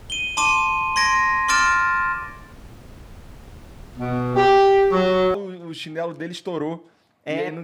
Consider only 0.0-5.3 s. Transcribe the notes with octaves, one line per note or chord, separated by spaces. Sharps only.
D#7 G7
A5 C6 D6 D#7
C6 G#6 A#6 D7
C6 D6 F6 A6 D7 E7
B2
G4
F#3